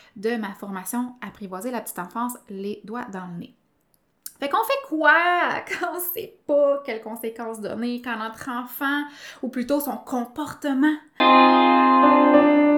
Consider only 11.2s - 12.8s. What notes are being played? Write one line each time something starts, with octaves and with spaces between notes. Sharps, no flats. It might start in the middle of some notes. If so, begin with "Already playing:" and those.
Already playing: C4 D#4 F4 G#4
D4
D4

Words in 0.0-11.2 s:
de ma formation Apprivoiser la petite enfance, les doigts dans le nez. Fait qu'on fait quoi quand on sait pas quelles conséquences donner, quand notre enfant, ou plutôt son comportement,